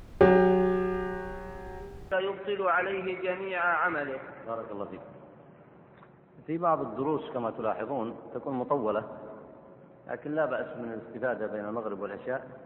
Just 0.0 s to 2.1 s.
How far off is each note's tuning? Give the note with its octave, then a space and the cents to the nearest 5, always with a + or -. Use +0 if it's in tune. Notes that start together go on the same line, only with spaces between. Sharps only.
F#3 +0 G4 +30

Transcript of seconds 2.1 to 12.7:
يبطل عليه جميع عمله. بارك الله فيك. في بعض الدروس كما تلاحظون تكون مطولة لكن لا بأس من الاستفادة بين المغرب والعشاء